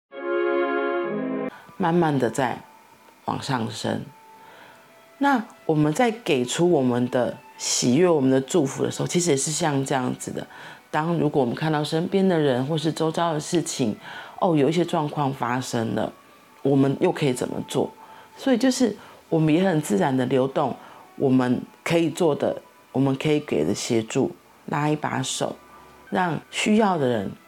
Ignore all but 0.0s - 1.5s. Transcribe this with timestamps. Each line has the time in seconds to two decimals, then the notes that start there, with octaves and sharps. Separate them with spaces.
0.16 C#4 F4 G#4 C#5
1.10 E3 G#3 C4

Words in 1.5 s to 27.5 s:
慢慢的在往上升。那我们在给出我们的喜悦、我们的祝福的时候，其实也是像这样子的。当如果我们看到身边的人或是周遭的事情，哦，有一些状况发生了，我们又可以怎么做？所以就是我们也很自然的流动，我们可以做的，我们可以给的协助，拉一把手，让需要的人